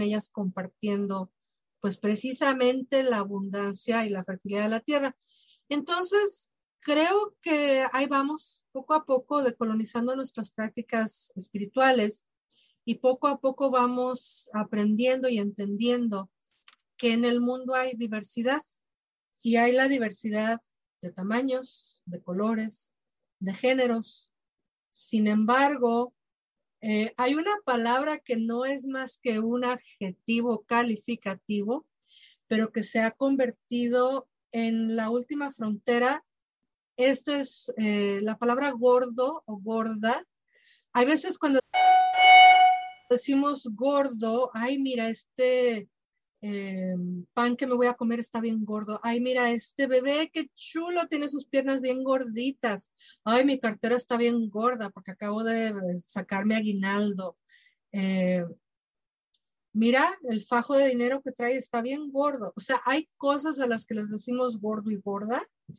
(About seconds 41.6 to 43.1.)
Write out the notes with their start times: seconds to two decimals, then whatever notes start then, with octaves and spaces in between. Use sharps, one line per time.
41.74 F#5
42.16 F#5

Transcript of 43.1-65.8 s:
decimos gordo, ay, mira, este eh, pan que me voy a comer está bien gordo. Ay, mira, este bebé, qué chulo, tiene sus piernas bien gorditas. Ay, mi cartera está bien gorda porque acabo de sacarme aguinaldo. Eh, mira, el fajo de dinero que trae está bien gordo. O sea, hay cosas a las que les decimos gordo y gorda